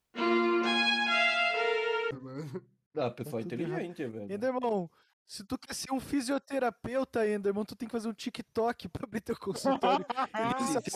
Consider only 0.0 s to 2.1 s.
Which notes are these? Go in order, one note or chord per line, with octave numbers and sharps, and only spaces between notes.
A#3 F4
G#5
E5 F5
A4 A#4